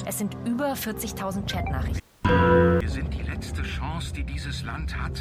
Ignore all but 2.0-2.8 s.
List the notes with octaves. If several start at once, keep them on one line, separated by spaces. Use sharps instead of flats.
F2 B4 B5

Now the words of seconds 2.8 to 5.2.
Wir sind die letzte Chance, die dieses Land hat.